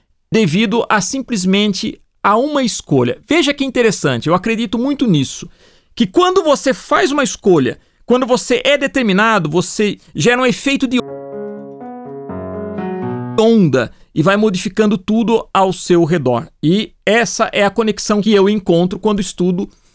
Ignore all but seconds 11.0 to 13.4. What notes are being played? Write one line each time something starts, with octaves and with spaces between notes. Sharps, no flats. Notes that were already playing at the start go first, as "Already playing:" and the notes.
Already playing: C#3
C#4
G#3
C#3
B3
C#3
F#2
G#3
F#3
B2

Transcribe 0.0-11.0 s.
devido a simplesmente a uma escolha. Veja que interessante, eu acredito muito nisso, que quando você faz uma escolha, quando você é determinado, você gera um efeito de